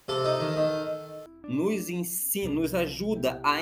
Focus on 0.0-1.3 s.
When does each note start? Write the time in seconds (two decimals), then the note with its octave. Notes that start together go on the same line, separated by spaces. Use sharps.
0.08 C3 A4
0.25 D#4
0.40 D#3
0.56 D#3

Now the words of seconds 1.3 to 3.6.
nos ensina, nos ajuda a